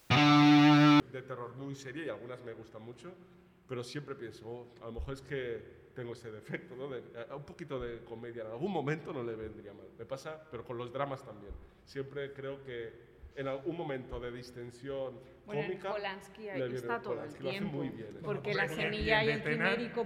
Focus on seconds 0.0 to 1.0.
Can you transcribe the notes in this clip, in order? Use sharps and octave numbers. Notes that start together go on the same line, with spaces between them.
B2
D3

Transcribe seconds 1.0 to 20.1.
de terror muy seria, y algunas me gustan mucho, pero siempre pienso, oh, a lo mejor es que tengo ese defecto, ¿no? De, eh, un poquito de comedia en algún momento no le vendría mal. Me pasa, pero con los dramas también. Siempre creo que en algún momento de distensión bueno, cómica. Polanski ahí está todo Polanski el tiempo. Muy bien, porque la semilla y el quimérico,